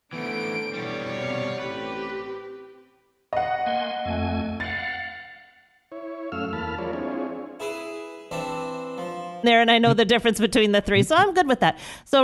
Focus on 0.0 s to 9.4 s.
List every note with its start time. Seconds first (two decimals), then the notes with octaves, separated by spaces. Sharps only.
0.13 D3 E3 A3 B3 C5 D7
0.74 B2 E3 G3 C#5 D5
1.18 C3 F5
1.60 A1 C4 G4 B4
3.33 D#5 F#5
3.66 A#3 G#5 C6
4.05 F2 A3 G#5
4.60 F5 F#5 A6
5.92 E4 C#5
6.32 F#2 A3 C#4 F5 E6 F6
6.53 E2 A#3 A5 B5 F6
6.78 F3 G#3 F4 A#4 C#5 D5
6.93 C4 D4 E4 F4 G#4 C#5
7.60 E4 G#4 B4
8.31 E3 C4 D4 E5
8.98 F3